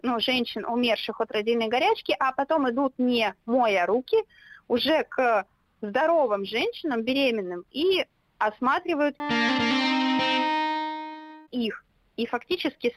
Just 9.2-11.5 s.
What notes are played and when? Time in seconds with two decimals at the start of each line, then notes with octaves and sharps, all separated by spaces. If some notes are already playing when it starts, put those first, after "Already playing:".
Already playing: D4
9.30 A#3
9.48 C4
9.60 A#3
9.71 C4
9.84 D#4
10.19 C4